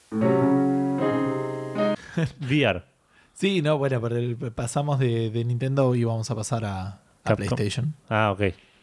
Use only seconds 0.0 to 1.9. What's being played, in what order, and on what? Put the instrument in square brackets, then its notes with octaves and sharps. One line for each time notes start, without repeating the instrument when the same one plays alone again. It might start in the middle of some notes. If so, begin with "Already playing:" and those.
[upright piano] A2
[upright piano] C3 [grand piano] F#3 C#4 F#4
[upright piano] C#3
[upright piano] D#3 [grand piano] C4 D#4 G#4
[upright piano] C#3
C3
[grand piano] G#3 D#4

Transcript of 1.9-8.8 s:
VR. Sí, no, bueno, pero pasamos de, de Nintendo y vamos a pasar a. PlayStation. Ah, ok.